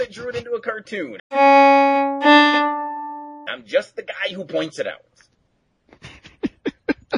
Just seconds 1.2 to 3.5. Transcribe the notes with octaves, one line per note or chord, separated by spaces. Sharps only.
C#4
D4